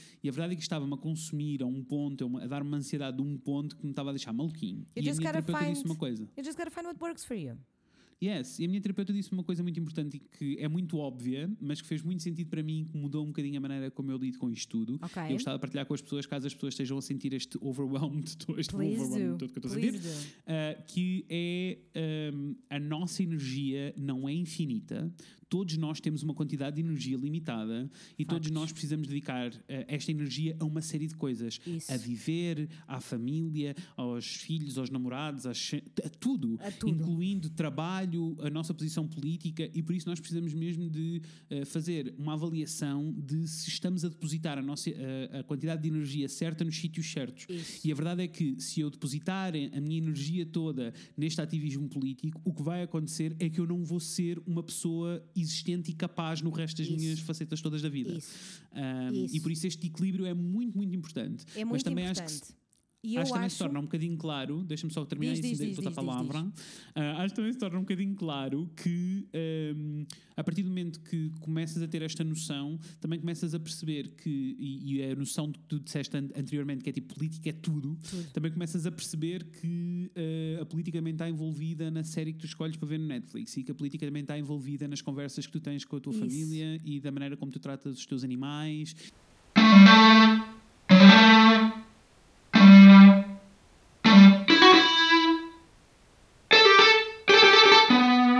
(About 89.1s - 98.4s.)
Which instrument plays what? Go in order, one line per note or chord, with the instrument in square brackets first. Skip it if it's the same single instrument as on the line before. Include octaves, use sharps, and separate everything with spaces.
[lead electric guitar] A3
G3
A3
F#3
G3
A3
A3
G3
A3
G3
E4
F#4
E4
A4
G4
A4
G4
A4
G4
A4
G4
A4
B3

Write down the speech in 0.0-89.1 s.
E a verdade é que estava-me a consumir a um ponto, a dar uma ansiedade de um ponto que me estava a deixar maluquinho. You e a minha terapeuta find, disse uma coisa. you just gotta find what works for you. Yes, e a minha terapeuta disse uma coisa muito importante que é muito óbvia, mas que fez muito sentido para mim, que mudou um bocadinho a maneira como eu lido com isto tudo. Ok. Eu gostava de partilhar com as pessoas, caso as pessoas estejam a sentir este overwhelmed, este Please overwhelmed do. todo que eu estou a sentir, uh, que é um, a nossa energia não é infinita, todos nós temos uma quantidade de energia limitada e todos nós precisamos dedicar uh, esta energia a uma série de coisas. Isso. A viver, à família, aos filhos, aos namorados, às- a tudo, A tudo. incluindo trabalho, a nossa posição política, e por isso nós precisamos mesmo de eh, fazer uma avaliação de se estamos a depositar a, nossa, a, a quantidade de energia certa nos sítios certos. Isso. E a verdade é que se eu depositar a minha energia toda neste ativismo político, o que vai acontecer é que eu não vou ser uma pessoa existente e capaz no resto das Isso. minhas facetas todas da vida. Isso. Um. E por isso este equilíbrio é muito, muito importante. É Mas muito também importante. acho que e acho que também acho. se torna um bocadinho claro, deixa-me só terminar Diz, isso diz, diz, dou-te a diz, diz, palavra. Ah, acho que também se torna um bocadinho claro que um, a partir do momento que começas a ter esta noção, também começas a perceber que, e, e a noção que tu disseste an- anteriormente, que é tipo política é tudo, também começas a perceber que ah, a política também está envolvida na série que tu escolhes para ver no Netflix e que a política também está envolvida nas conversas que tu tens com a tua Isso. família e da maneira como tu tratas os teus animais